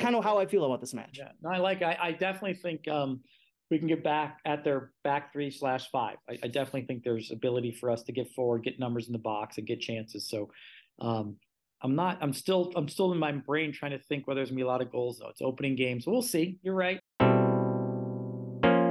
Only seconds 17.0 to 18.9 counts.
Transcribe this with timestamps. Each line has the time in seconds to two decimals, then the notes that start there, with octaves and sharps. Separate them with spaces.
17.20 B2 G3 C4 E4 A4
18.63 F3 A#3 C#4 F4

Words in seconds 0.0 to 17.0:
kind of how i feel about this match yeah no i like i, I definitely think um we can get back at their back three slash five I, I definitely think there's ability for us to get forward get numbers in the box and get chances so um I'm not. I'm still. I'm still in my brain trying to think whether there's gonna be a lot of goals. Though it's opening games. We'll see. You're right.